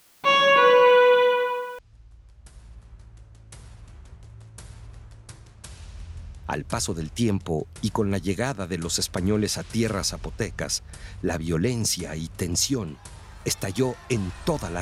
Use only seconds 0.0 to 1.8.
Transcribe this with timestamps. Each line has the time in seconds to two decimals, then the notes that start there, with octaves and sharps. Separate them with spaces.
0.25 C#5
0.58 B4